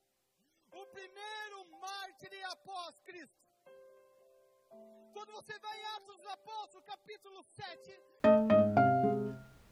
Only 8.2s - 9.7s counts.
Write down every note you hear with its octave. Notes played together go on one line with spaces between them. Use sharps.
A3 D#5
G#2 D#5
C3 F5
G#3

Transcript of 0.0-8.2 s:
o primeiro mártir após Cristo. Quando você vai em Atos dos Apóstolos, capítulo 7,